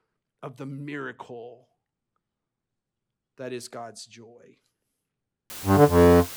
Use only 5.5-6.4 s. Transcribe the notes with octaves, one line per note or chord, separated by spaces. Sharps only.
G2
D3
F2